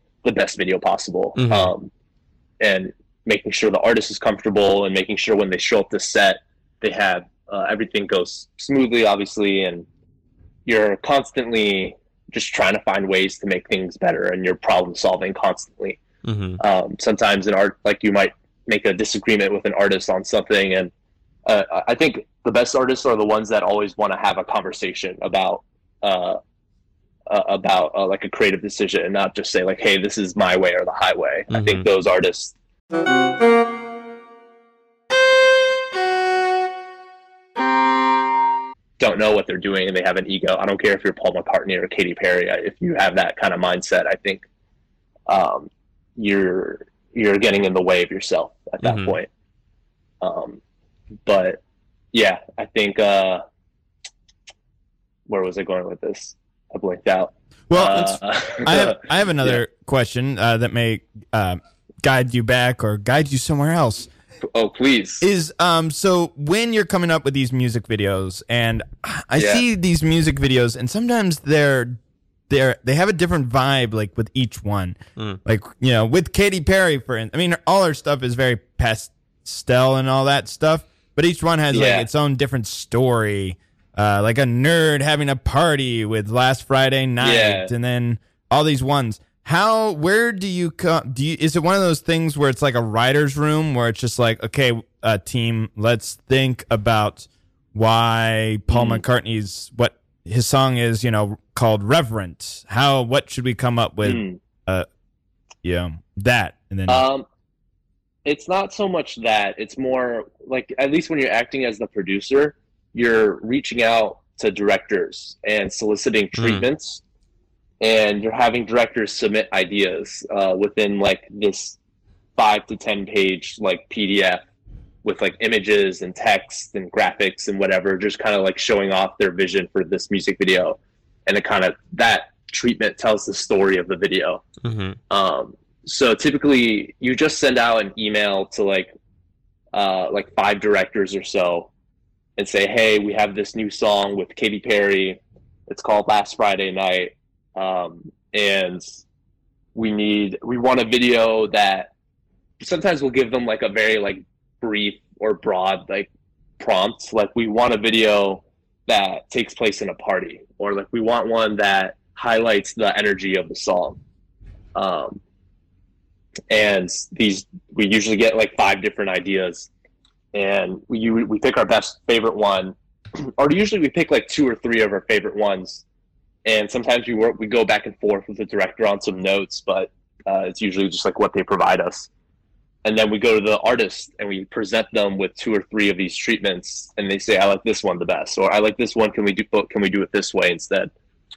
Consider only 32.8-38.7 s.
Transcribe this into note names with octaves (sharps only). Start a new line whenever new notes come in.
E3 F#3
C3 C4 F#4 F#5
A#3
C5
F#4
C4 G4 A#5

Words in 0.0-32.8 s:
the best video possible, Mhm. um, and making sure the artist is comfortable and making sure when they show up to set, they have uh, everything goes smoothly, obviously, and you're constantly just trying to find ways to make things better and you're problem solving constantly Mm-hmm. um, sometimes in art like you might make a disagreement with an artist on something and uh, i think the best artists are the ones that always want to have a conversation about uh, uh, about uh, like a creative decision and not just say like hey this is my way or the highway i Mhm. think those artists